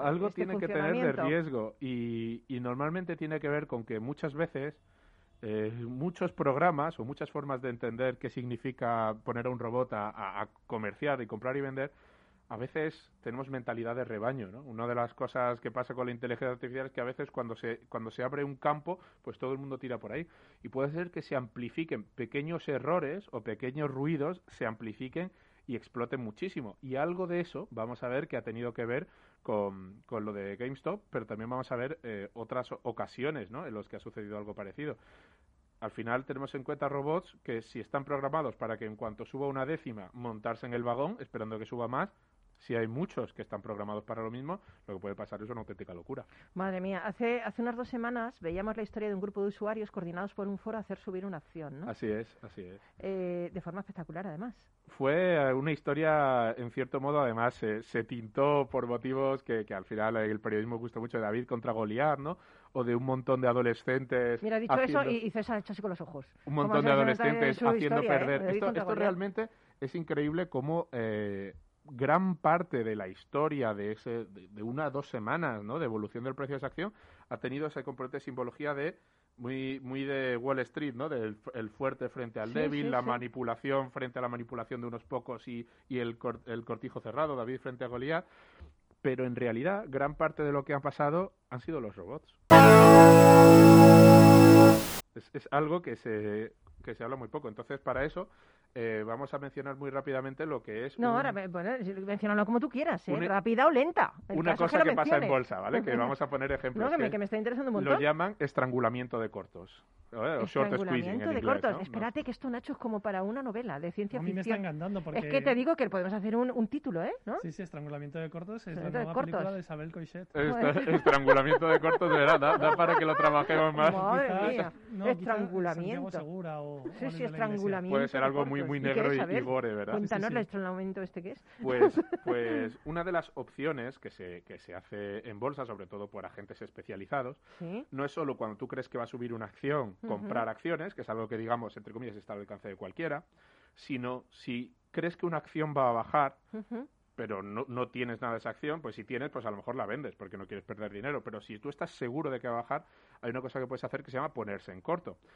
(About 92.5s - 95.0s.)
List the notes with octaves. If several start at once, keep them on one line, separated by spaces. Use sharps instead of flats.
A2 E3 C#4 E7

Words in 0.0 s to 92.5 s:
algo este tiene que tener de riesgo y, y normalmente tiene que ver con que muchas veces eh, muchos programas o muchas formas de entender qué significa poner a un robot a, a- a comerciar y comprar y vender, a veces tenemos mentalidad de rebaño, ¿no? Una de las cosas que pasa con la inteligencia artificial es que a veces cuando se, cuando se abre un campo, pues todo el mundo tira por ahí. Y puede ser que se amplifiquen pequeños errores o pequeños ruidos, se amplifiquen y exploten muchísimo. Y algo de eso vamos a ver que ha tenido que ver con, con lo de GameStop, pero también vamos a ver eh, otras ocasiones ¿no? en las que ha sucedido algo parecido. Al final tenemos en cuenta robots que si están programados para que en cuanto suba una décima montarse en el vagón, esperando que suba más, si hay muchos que están programados para lo mismo, lo que puede pasar es una auténtica locura. Madre mía, hace, hace unas dos semanas veíamos la historia de un grupo de usuarios coordinados por un foro a hacer subir una acción, ¿no? Así es, así es. Eh, de forma espectacular, además. Fue una historia, en cierto modo, además, eh, se tintó por motivos que, que al final el periodismo gusta mucho de David contra Goliat, ¿no? O de un montón de adolescentes. Mira, ha dicho haciendo- eso y, y César ha hecho así con los ojos. un montón de adolescentes haciendo historia, ¿eh? perder. Esto, esto realmente es increíble cómo eh, gran parte de la historia de, ese, de, de una o dos semanas ¿no? de evolución del precio de esa acción ha tenido ese componente de simbología de muy, muy de Wall Street, ¿no? Del el fuerte frente al Sí, débil, sí, la sí. manipulación frente a la manipulación de unos pocos y, y el, cor- el cortijo cerrado, David frente a Goliat. Pero en realidad, gran parte de lo que ha pasado han sido los robots.